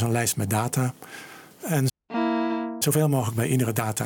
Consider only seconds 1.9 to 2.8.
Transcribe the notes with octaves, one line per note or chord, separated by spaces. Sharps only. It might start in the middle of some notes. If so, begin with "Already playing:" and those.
A#3 E4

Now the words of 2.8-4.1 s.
zoveel mogelijk bij iedere data